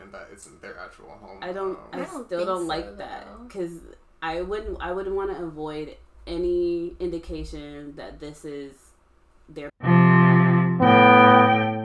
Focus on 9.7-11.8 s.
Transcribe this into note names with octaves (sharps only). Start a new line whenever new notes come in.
C3 F3
A2 B3 G5